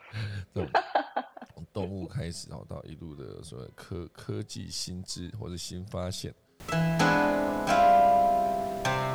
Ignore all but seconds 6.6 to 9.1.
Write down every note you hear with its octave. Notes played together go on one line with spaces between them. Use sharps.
E3 E5
G#3 B3 C4 D4 E4 F#5
G3 E4 F4
C3 C4 C5